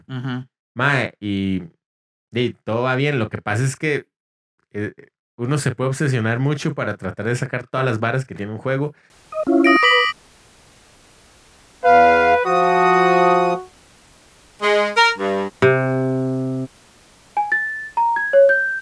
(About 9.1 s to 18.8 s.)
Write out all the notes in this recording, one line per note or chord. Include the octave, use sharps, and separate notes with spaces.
D#5
C#4 E4 F4
D#6 A#6 D7
B4 D6 B6 F#7
E2 B4 F5
F3 F#4 D#6
G#3
A#4
G2
C3
G#5
A6
A#5
G#6
C#5
G6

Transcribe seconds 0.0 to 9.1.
Ajá. Mae, y, y todo va bien. Lo que pasa es que eh, uno se puede obsesionar mucho para tratar de sacar todas las varas que tiene un juego